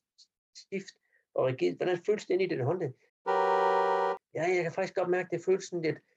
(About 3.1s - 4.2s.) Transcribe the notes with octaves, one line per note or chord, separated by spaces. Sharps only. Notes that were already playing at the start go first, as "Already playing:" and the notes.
F#3 G4 A#4 B4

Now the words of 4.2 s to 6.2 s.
Ja, jeg kan faktisk godt mærke, at det føles sådan lidt,